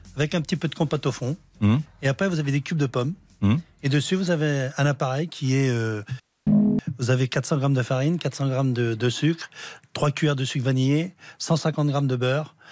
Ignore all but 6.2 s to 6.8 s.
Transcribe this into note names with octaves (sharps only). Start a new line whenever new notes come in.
D#3 G#3 B3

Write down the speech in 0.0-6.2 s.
avec un petit peu de compote au fond. Hum, Et après, vous avez des cubes de pommes. Hum. Et dessus, vous avez un appareil qui est. euh,